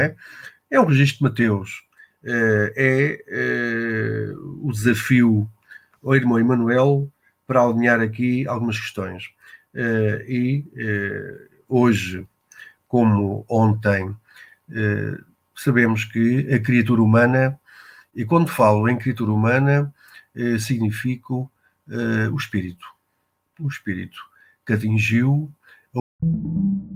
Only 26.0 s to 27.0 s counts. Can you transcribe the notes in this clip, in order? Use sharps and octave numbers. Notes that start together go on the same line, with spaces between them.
E3
A3
D4
G3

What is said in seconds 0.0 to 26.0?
é? É um registro de Mateus. Eh, é eh, o desafio ao irmão Emanuel para alinhar aqui algumas questões. E hoje, como ontem, sabemos que a criatura humana, e quando falo em criatura humana, eh, significo eh, o espírito. O espírito que atingiu a